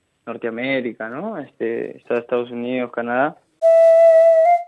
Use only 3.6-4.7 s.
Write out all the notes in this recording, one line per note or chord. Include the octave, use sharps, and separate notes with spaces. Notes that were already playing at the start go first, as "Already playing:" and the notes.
E5
F5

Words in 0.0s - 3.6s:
Norteamérica, ¿no? Este, Estados Unidos, Canadá,